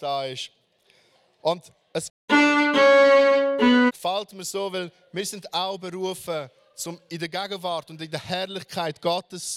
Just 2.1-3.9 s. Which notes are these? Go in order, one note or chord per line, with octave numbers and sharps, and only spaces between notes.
D4
C#4
B3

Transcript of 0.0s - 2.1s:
da ist. Und es